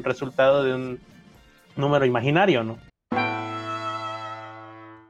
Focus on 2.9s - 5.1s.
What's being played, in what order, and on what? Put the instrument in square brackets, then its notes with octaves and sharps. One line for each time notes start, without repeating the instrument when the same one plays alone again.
[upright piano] A2 [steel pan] B3 G5 [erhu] E5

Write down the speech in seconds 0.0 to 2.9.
resultado de un número imaginario, ¿no?